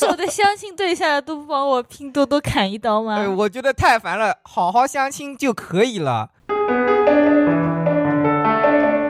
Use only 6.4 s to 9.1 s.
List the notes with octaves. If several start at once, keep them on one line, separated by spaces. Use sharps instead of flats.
G#4
B3
G#4
D4
D4
E3
E3
D4
D3
A4
A3
D4
D4